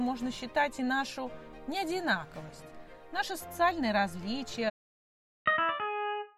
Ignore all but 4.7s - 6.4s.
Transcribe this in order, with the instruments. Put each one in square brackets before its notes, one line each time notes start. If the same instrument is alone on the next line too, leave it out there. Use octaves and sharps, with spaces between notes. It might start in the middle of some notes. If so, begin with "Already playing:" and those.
[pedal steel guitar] D#5
E4
D5
G#4